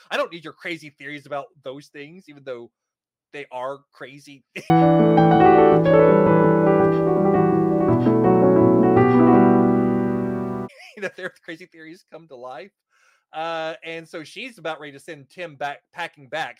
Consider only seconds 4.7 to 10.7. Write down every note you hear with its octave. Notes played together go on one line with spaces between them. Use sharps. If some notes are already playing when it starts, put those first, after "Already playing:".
Already playing: E3 F#5
D4
A3
E3 G5
F#5
E3 F#4
G4
D4 A4
E3
C#5
D4 A4
B4
G3 C#5
E3 B4
A4
E3
D4 G4
E3 G4
D4
F#4
G3
G4
E3 F#4
E3
D4
F#4
B2 E4
A3 E4
F#3 F#4
C#4 F#4
E4
B2
A3 F#4
B2 G4
B3
E4
F#4
G3 G4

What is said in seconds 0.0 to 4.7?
I don't need your crazy theories about those things, even though they are crazy.